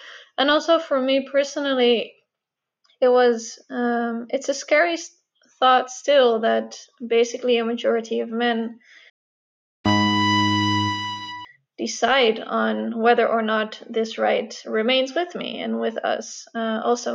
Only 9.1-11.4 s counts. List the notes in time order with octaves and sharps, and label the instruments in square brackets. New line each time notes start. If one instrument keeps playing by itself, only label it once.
[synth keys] G#2 [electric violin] B5